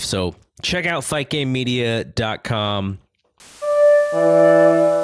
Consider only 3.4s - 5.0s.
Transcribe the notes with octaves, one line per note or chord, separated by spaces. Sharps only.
D5
E3